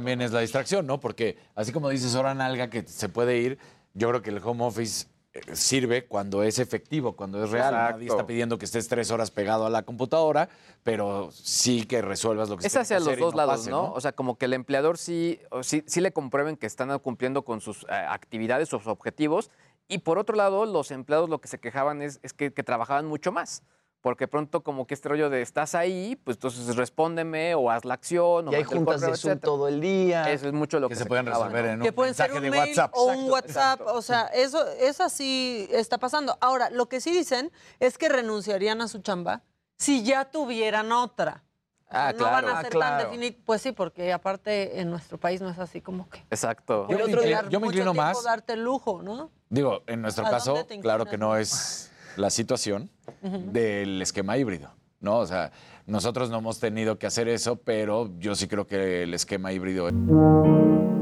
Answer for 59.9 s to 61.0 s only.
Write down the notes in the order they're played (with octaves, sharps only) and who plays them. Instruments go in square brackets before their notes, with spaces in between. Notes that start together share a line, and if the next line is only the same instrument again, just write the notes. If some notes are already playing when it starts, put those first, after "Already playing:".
Already playing: [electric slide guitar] F#2 F#3 A#3
[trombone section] D#3
[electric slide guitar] F#3 A3 D#4 A4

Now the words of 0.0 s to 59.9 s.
también es la distracción, ¿no? Porque así como dices hora nalga que se puede ir, yo creo que el home office sirve cuando es efectivo, cuando es real. Exacto. Nadie está pidiendo que estés tres horas pegado a la computadora, pero sí que resuelvas lo que Es hacia que los hacer dos no lados, pase, ¿no? O sea, como que el empleador sí, o sí, sí le comprueben que están cumpliendo con sus eh, actividades, sus objetivos. Y por otro lado, los empleados lo que se quejaban es, es que, que trabajaban mucho más. Porque pronto como que este rollo de estás ahí, pues entonces respóndeme o haz la acción. O Y hay juntas de Zoom etcétera. todo el día. Eso es mucho lo que, se pueden resolver ¿no? en que pueden ser un mail o un WhatsApp, o sea, eso, eso sí está pasando. Ahora, lo que sí dicen es que renunciarían a su chamba si ya tuvieran otra. Ah, no claro. van a Ah, ser claro. tan definidos. Pues sí, porque aparte en nuestro país no es así como que. Exacto. Yo me inclino- yo me mucho inclino tiempo más. darte el lujo, ¿no? Digo, en nuestro ¿A caso, claro que no es la situación del esquema híbrido, ¿no? O sea, nosotros no hemos tenido que hacer eso, pero yo sí creo que el esquema híbrido